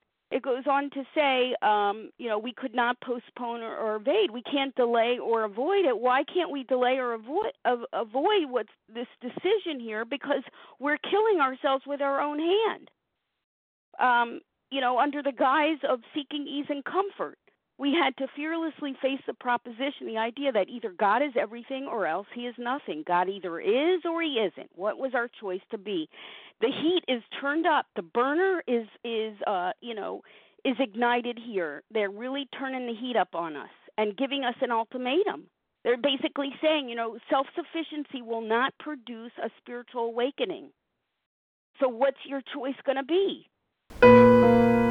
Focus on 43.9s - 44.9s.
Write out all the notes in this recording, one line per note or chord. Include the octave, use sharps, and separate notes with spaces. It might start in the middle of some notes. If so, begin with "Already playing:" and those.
A#2 B4
A#3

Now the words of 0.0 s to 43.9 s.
It goes on to say, um, you know, we could not postpone or, or evade. We can't delay or avoid it. Why can't we delay or avoid av- avoid what's this decision here? Because we're killing ourselves with our own hand. Um, you know, under the guise of seeking ease and comfort we had to fearlessly face the proposition, the idea that either God is everything or else he is nothing. God either is or he isn't. What was our choice to be? The heat is turned up. The burner is is uh, you know, is ignited here. They're really turning the heat up on us and giving us an ultimatum. They're basically saying, you know, self-sufficiency will not produce a spiritual awakening. So what's your choice going to be?